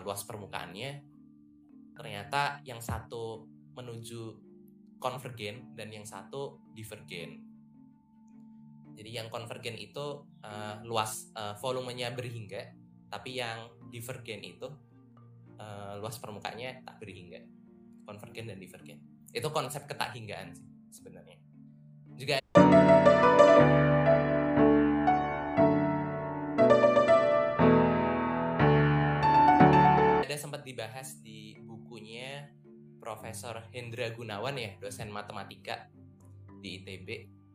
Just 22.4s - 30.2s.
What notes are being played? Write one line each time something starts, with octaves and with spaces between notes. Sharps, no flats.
F#2 D3 F#3 B3 D5
E5
E5
D5
B4
D5
E5
D2 D3 B3 D5
E5
D2 D3 A3
F#5
F#2 D3 A3 E5
B2 A3 E5
D5
D5
D5
E5
E2 B2 A3
D2 D3 A3
A5
A5
F#5
D2 D3 F#3 A3 F#5
A5
F#5
A4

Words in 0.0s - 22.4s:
luas permukaannya ternyata yang satu menuju konvergen dan yang satu divergen. Jadi yang konvergen itu uh, luas uh, volumenya berhingga, tapi yang divergen itu uh, luas permukaannya tak berhingga konvergen dan divergen itu konsep ketak hinggaan sih sebenarnya. Juga